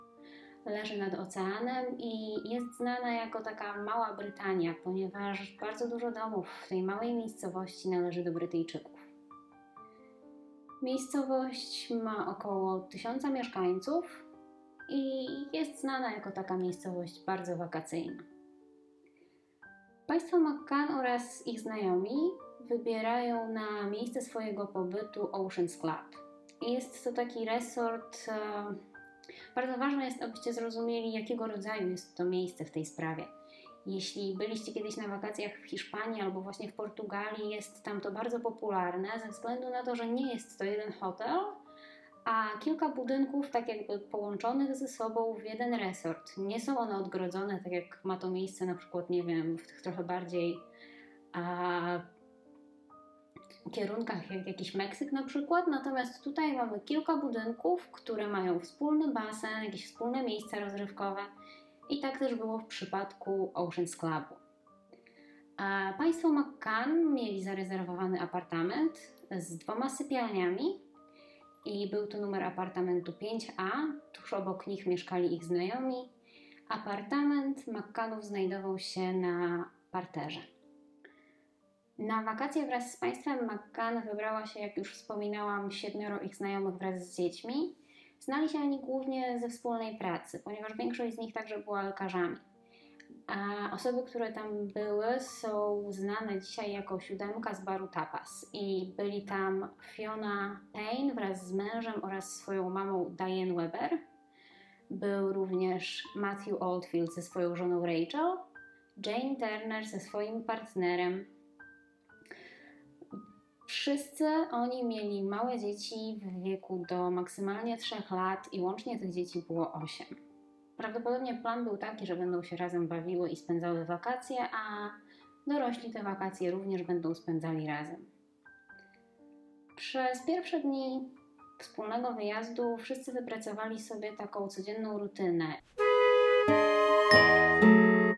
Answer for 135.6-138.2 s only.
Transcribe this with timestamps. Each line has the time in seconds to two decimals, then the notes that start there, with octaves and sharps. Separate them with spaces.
135.78 G#4 B4
136.48 D4 D#5 C6
137.11 E2 B3 D5 A#6
137.62 F#3 A3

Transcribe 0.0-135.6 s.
Leży nad oceanem i jest znana jako taka mała Brytania, ponieważ bardzo dużo domów w tej małej miejscowości należy do Brytyjczyków. Miejscowość ma około 1000 mieszkańców i jest znana jako taka miejscowość bardzo wakacyjna. Państwo McCann oraz ich znajomi wybierają na miejsce swojego pobytu Oceans Club. Jest to taki resort. E, bardzo ważne jest, abyście zrozumieli, jakiego rodzaju jest to miejsce w tej sprawie. Jeśli byliście kiedyś na wakacjach w Hiszpanii albo właśnie w Portugalii, jest tam to bardzo popularne ze względu na to, że nie jest to jeden hotel, a kilka budynków tak jakby połączonych ze sobą w jeden resort. Nie są one odgrodzone tak jak ma to miejsce na przykład, nie wiem, w tych trochę bardziej a, kierunkach jak jakiś Meksyk na przykład, natomiast tutaj mamy kilka budynków, które mają wspólny basen, jakieś wspólne miejsca rozrywkowe i tak też było w przypadku Ocean's Clubu. A państwo McCann mieli zarezerwowany apartament z dwoma sypialniami i był to numer apartamentu 5A, tuż obok nich mieszkali ich znajomi. Apartament McCannów znajdował się na parterze. Na wakacje wraz z państwem McCann wybrała się, jak już wspominałam, siedmioro ich znajomych wraz z dziećmi. Znali się oni głównie ze wspólnej pracy, ponieważ większość z nich także była lekarzami. A osoby, które tam były, są znane dzisiaj jako siódemka z baru Tapas. I byli tam Fiona Payne wraz z mężem oraz swoją mamą Diane Weber. Był również Matthew Oldfield ze swoją żoną Rachel, Jane Turner ze swoim partnerem Wszyscy oni mieli małe dzieci w wieku do maksymalnie 3 lat i łącznie tych dzieci było 8. Prawdopodobnie plan był taki, że będą się razem bawiły i spędzały wakacje, a dorośli te wakacje również będą spędzali razem. Przez pierwsze dni wspólnego wyjazdu wszyscy wypracowali sobie taką codzienną rutynę.